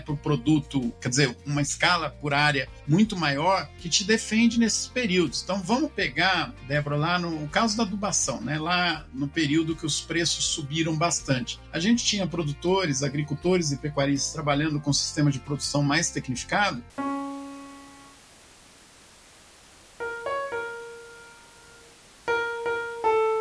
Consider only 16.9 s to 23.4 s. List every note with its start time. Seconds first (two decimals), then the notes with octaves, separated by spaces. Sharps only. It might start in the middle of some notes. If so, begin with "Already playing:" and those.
16.98 C#4
20.00 A#4
20.26 C#5
20.52 A#4
22.28 A#4
22.66 A#4
23.04 A4